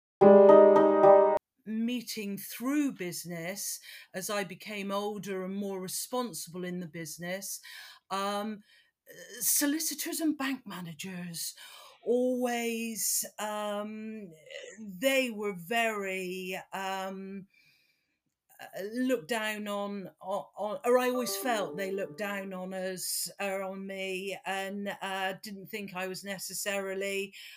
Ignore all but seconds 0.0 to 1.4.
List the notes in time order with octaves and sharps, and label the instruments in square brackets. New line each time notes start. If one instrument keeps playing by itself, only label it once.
[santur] G3 [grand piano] G#3
[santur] D#4
D#4
G3